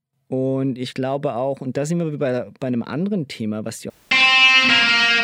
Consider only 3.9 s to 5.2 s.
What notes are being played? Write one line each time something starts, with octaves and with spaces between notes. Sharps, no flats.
C4
A#3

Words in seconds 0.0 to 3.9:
Und ich glaube auch, und da sind wir bei, bei einem anderen Thema, was die